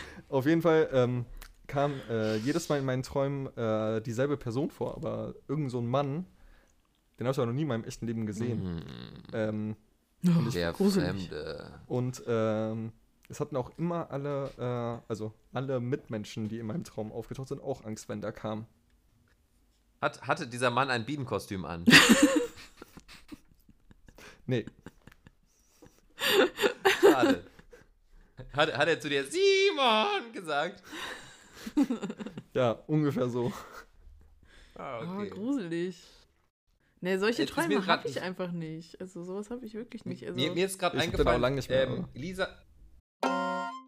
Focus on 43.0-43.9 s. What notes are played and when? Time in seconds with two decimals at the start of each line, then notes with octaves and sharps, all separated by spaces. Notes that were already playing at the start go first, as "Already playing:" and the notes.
43.23 F#3 C4 C5 F5 A#5 C6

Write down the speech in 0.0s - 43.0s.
Auf jeden Fall ähm, kam äh, jedes Mal in meinen Träumen äh, dieselbe Person vor, aber irgend so ein Mann, den habe ich aber noch nie in meinem echten Leben gesehen. Ähm, Oh, Der gruselig. Fremde. und ähm, es hatten auch immer alle, äh, also alle Mitmenschen, die in meinem Traum aufgetaucht sind, auch Angst, wenn der kam. Hat, hatte dieser Mann ein Bienenkostüm an? Nee, Schade. Hat, hat er zu dir Simon gesagt? ja, ungefähr so. Ah, Oh, gruselig. Nee, solche Jetzt Träume habe ich einfach nicht. Also sowas habe ich wirklich nicht. Also, mir, mir ist gerade den auch eingefallen, lang nicht mehr, ähm, Elisa,